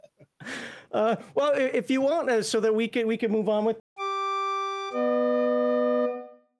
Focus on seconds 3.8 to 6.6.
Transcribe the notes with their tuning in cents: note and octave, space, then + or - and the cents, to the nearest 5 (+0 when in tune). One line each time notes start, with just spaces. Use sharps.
G4 +0 D6 +0
B3 +0 D#5 -45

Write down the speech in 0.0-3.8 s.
Uh, well, if you want, uh, so that we can we can move on with